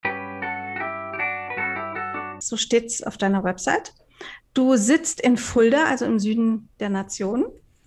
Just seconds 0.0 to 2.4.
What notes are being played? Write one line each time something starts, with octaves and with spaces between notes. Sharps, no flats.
G2 F#3 C#4 G4 B4
F#4 A4
F#4
E4 G4
G4
D4 F#4
B4
G2 F#3 C#4 F#4 A4
E4 G4
F#4 A4
D4 F#4